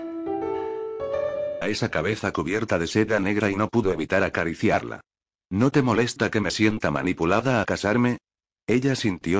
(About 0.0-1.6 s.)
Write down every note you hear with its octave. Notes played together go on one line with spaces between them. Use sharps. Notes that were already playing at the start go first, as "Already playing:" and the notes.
Already playing: E4
G4
A4
C#5
D5
D5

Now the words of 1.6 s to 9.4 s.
a esa cabeza cubierta de seda negra y no pudo evitar acariciarla. ¿No te molesta que me sienta manipulada a casarme? Ella sintió